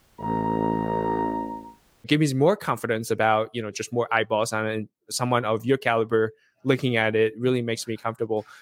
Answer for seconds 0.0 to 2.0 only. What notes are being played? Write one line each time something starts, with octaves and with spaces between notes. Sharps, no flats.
A1 A#5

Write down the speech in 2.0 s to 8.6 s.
give me more confidence about you know just more eyeballs on it. Someone of your caliber looking at it really makes me comfortable.